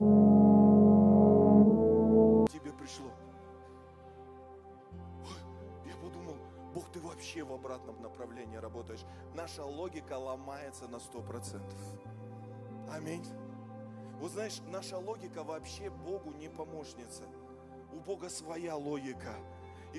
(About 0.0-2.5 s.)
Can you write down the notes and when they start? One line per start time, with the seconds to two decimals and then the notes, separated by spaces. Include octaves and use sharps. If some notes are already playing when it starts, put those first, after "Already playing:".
Already playing: F#2 C#3 G#3
1.64 E2 D3 A3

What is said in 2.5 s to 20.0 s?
тебе пришло. Я подумал, Бог, ты вообще в обратном направлении работаешь. Наша логика ломается на сто процентов. Аминь. Вот знаешь, наша логика вообще Богу не помощница. У Бога своя логика. И